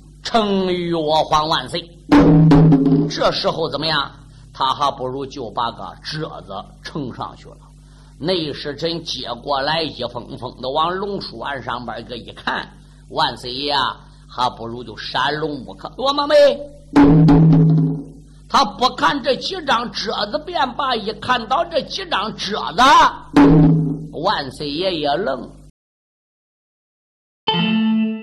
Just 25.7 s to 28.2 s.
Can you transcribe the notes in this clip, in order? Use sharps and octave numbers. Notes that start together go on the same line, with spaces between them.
A4
F3
A3